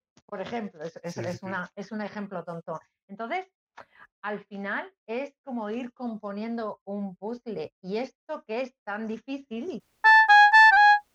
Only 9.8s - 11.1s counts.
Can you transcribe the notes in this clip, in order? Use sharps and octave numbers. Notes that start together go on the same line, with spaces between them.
A5
G#5
A5
G5
G#5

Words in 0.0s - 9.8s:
Por ejemplo, es, es, una, es un ejemplo tonto. Entonces, al final es como ir componiendo un puzzle y esto que es tan difícil y